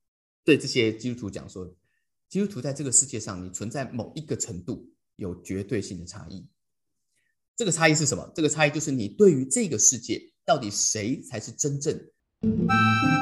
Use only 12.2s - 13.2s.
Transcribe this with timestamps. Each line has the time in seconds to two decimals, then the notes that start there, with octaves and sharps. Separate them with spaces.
12.43 D#1 G#2 A3
12.58 F3 G3 A#3
12.69 A2 G5 E6
13.02 D#3 C4 D4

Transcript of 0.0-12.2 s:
对这些基督徒讲说。基督徒在这个世界上，你存在某一个程度有绝对性的差异。这个差异是什么？这个差异就是你对于这个世界到底谁才是真正